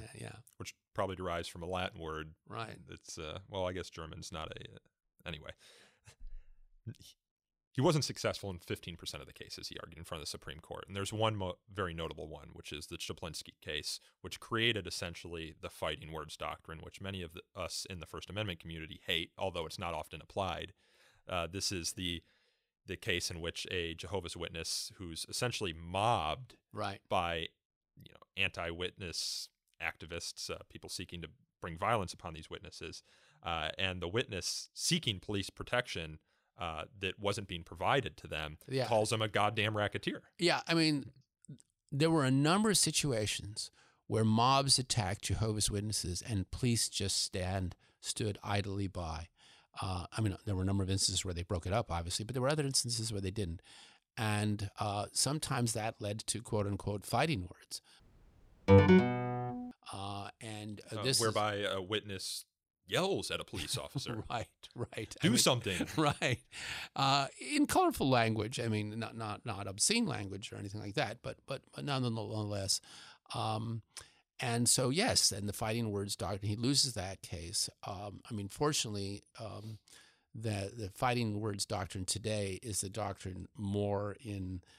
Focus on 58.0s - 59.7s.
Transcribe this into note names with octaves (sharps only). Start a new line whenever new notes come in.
G2
D3
F#3
B2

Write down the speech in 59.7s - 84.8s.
Uh, and uh, this whereby is, a witness yells at a police officer. right, right. Do I mean, something. Right. Uh, in colorful language. I mean, not not not obscene language or anything like that, but but, but nonetheless. Um, and so yes, and the fighting words doctrine. He loses that case. Um, I mean, fortunately. Um, the the fighting words doctrine today is the doctrine more in